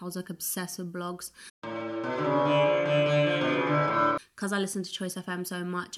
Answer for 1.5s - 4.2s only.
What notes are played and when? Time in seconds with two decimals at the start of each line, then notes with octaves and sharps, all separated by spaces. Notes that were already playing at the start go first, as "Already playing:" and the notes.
1.63 A2
2.04 B2
2.18 D3
2.24 C#3
2.45 D3
2.66 F3
2.85 D3
3.06 D3
3.27 F3
3.41 B2
3.53 C#3
3.67 D3
3.88 A2